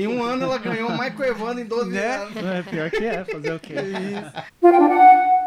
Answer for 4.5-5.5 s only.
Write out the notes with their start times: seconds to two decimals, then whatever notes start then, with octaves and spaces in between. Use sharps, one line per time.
4.62 F4
4.71 G5
4.80 D4
4.88 F#5